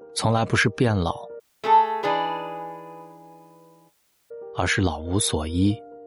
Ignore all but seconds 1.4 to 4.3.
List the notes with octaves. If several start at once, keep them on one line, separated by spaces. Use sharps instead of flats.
A3 G#4 A4
E3 D4 D#4 G#4 B4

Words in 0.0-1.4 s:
从来不是变老，